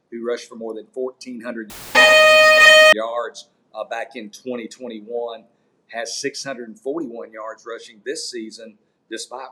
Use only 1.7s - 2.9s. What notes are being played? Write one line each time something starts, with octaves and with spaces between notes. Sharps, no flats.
D#5
D#5